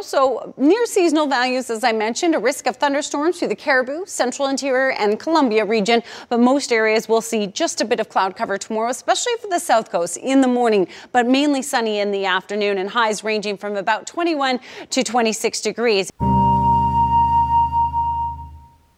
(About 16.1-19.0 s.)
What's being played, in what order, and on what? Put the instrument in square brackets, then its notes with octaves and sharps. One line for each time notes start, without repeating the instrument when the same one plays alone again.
[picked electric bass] D#2 C3 G3 [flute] A#5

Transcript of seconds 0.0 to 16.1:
So near seasonal values, as I mentioned, a risk of thunderstorms through the Cariboo, Central Interior, and Columbia region, but most areas will see just a bit of cloud cover tomorrow, especially for the south coast in the morning, but mainly sunny in the afternoon and highs ranging from about 21 to 26 degrees.